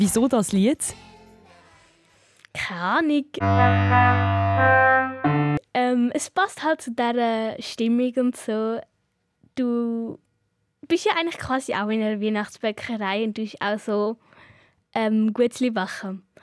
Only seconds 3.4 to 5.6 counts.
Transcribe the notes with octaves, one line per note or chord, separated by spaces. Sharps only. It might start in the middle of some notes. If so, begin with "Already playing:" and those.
Already playing: G2
B3
B3
C4
D3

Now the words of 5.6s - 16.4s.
Ähm, es passt halt zu dieser Stimmung und so. Du bist ja eigentlich quasi auch in einer Weihnachtsbäckerei und du bist auch so ähm, Gutzli backen.